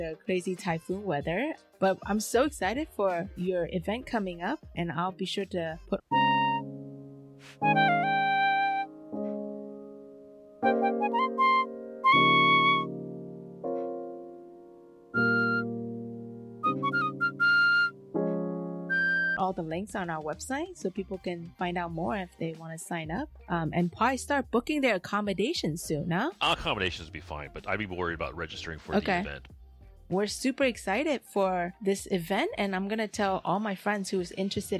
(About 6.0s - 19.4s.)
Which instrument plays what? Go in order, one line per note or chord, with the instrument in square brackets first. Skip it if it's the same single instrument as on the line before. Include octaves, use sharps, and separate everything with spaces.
[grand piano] C#3 G#3 C4 [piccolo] A#5
[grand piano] D#3 G#3 C#4 [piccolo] G#5
[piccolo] G5
F5
G5
[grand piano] G#3 C#4 G#4 D#5
[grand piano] A#3 C#4 G4 C5 D#5 [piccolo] G5
[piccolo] G5
G#5
A#5
C6
C6
C6
[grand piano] C#3 F3 A#3 D#4 G4 [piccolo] C#6
[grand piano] C4 F4 A#4 C#5
[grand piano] A#2 G3 A#3 [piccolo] F6
[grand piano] C#3 G3 C4 D#4 [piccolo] D#6
[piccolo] C#6
F6
D#6
F6
F6
[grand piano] F3 G#3 C#4 G#4 D#5
[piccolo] G6